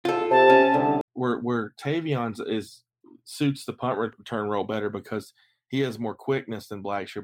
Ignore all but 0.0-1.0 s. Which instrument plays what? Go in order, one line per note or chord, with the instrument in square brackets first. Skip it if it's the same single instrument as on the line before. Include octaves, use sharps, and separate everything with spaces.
[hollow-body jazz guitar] F4 A4
[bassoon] C3 [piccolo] A5
[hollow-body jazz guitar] C#4
[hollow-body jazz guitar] C2 [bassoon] D3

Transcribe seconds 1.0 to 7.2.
Where where Tayvion's is suits the punt return role better because he has more quickness than Blackshear.